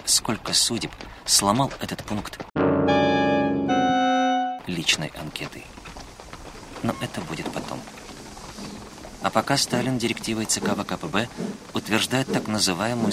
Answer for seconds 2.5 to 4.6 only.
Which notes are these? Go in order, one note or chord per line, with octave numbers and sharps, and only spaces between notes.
C#2 F#2 D3 D#3
D5 G#5
C4 F#5